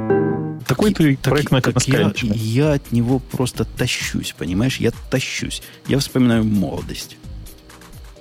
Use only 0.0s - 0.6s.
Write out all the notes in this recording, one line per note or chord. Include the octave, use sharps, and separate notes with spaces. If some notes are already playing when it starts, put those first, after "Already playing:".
Already playing: A2
D#3 G4
D#3